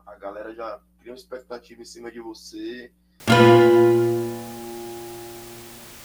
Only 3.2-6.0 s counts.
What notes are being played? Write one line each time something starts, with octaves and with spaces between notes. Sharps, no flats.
A#2 F4 B4